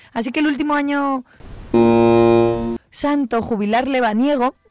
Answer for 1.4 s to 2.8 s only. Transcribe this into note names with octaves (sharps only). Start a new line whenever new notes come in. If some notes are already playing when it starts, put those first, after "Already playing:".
A#2